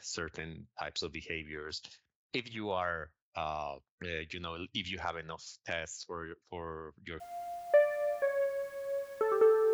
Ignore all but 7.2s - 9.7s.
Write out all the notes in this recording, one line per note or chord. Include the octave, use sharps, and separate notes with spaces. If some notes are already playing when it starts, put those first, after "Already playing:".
Already playing: F5
D5
C#5
A4
G4
A4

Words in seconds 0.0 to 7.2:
certain types of behaviors, if you are uh, Uh, you know, if you have enough tests for for your